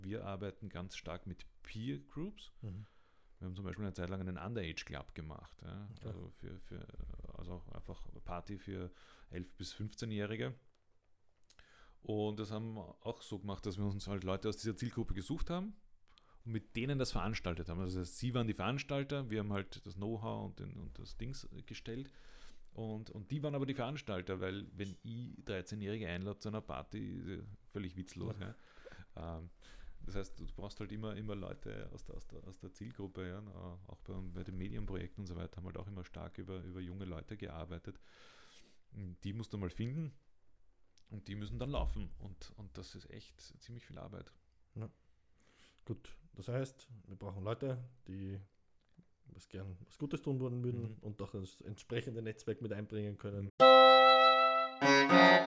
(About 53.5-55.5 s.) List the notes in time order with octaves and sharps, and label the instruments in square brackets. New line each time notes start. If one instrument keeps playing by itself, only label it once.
[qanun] C4 [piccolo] E5
[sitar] C#3 C#4
[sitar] F#2 F3 F#3 [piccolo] D#6